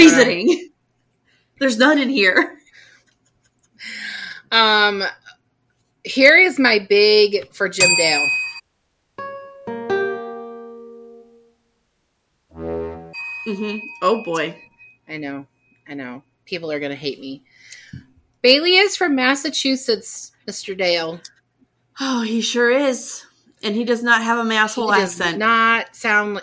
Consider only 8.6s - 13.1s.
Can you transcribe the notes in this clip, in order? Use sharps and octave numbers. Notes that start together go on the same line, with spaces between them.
C#5
A#3
G4
E2